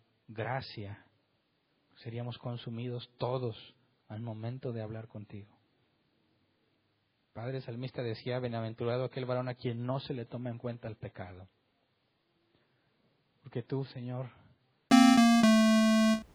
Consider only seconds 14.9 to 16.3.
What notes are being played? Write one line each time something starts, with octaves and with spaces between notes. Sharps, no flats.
A#3 C4
A#3
A3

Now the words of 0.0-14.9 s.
gracia, seríamos consumidos todos al momento de hablar contigo. Padre Salmista decía, bienaventurado aquel varón a quien no se le toma en cuenta el pecado. Porque tú, Señor,